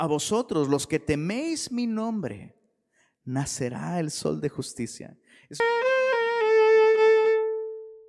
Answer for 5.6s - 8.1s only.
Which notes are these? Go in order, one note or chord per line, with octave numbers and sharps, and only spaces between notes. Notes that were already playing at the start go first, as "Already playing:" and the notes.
Already playing: A#4
C5
A#4
A4
A4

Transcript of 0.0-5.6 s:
a vosotros, los que teméis mi nombre, nacerá el sol de justicia. Es